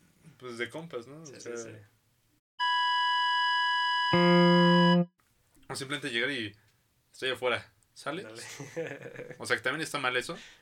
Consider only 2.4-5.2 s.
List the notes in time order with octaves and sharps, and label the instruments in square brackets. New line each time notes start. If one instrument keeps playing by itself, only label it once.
[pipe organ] B5 G#6
[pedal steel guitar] F3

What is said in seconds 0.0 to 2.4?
pues de compas, ¿no? Sí, o, sea,